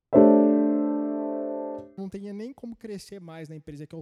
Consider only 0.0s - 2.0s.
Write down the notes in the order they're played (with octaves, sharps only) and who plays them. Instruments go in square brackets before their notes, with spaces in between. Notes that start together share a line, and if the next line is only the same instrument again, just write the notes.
[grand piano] A3 D4 G4 C5 C#5 E5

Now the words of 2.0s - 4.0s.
não tenha nem como crescer mais na empresa que eu